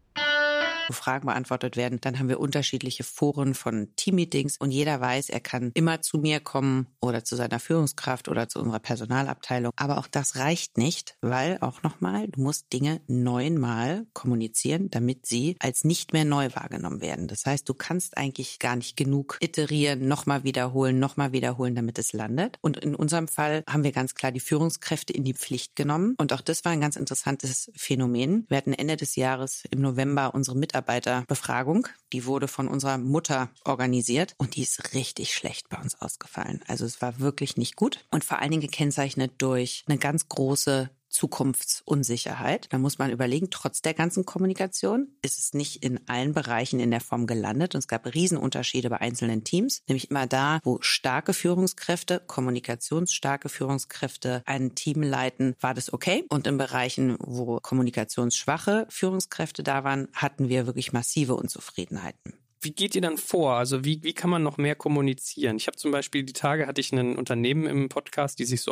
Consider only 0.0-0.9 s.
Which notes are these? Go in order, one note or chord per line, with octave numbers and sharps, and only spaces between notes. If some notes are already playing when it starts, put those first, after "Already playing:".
D4
E4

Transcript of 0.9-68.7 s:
wo Fragen beantwortet werden. Dann haben wir unterschiedliche Foren von Team-Meetings und jeder weiß, er kann immer zu mir kommen oder zu seiner Führungskraft oder zu unserer Personalabteilung. Aber auch das reicht nicht, weil auch nochmal, du musst Dinge neunmal kommunizieren, damit sie als nicht mehr neu wahrgenommen wahrgenommen werden. Das heißt, du kannst eigentlich gar nicht genug iterieren, nochmal wiederholen, nochmal wiederholen, damit es landet. Und in unserem Fall haben wir ganz klar die Führungskräfte in die Pflicht genommen. Und auch das war ein ganz interessantes Phänomen. Wir hatten Ende des Jahres im November unsere Mitarbeiterbefragung. Die wurde von unserer Mutter organisiert und die ist richtig schlecht bei uns ausgefallen. Also es war wirklich nicht gut und vor allen Dingen gekennzeichnet durch eine ganz große Zukunftsunsicherheit. Da muss man überlegen, trotz der ganzen Kommunikation ist es nicht in allen Bereichen in der Form gelandet und es gab Riesenunterschiede bei einzelnen Teams, nämlich immer da, wo starke Führungskräfte, kommunikationsstarke Führungskräfte ein Team leiten, war das okay und in Bereichen, wo kommunikationsschwache Führungskräfte da waren, hatten wir wirklich massive Unzufriedenheiten. Wie geht ihr dann vor? Also wie, wie kann man noch mehr kommunizieren? Ich habe zum Beispiel die Tage hatte ich ein Unternehmen im Podcast, die sich so